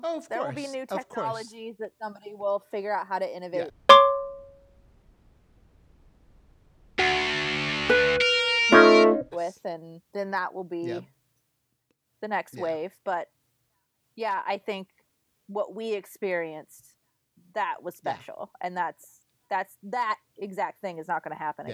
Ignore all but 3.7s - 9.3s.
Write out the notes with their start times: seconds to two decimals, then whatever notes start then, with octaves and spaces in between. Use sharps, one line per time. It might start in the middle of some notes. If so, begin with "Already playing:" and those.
3.89 C#5 C6 D6
6.99 D2 F#4
7.90 B4
8.21 A#4
8.72 A3 C#4 D#4 F4